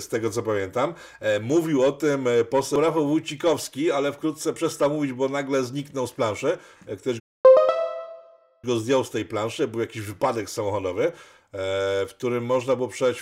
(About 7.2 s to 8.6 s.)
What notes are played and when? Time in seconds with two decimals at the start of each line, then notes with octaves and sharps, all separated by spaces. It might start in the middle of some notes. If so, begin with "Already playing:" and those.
7.45 C5
7.57 D#5
7.69 E5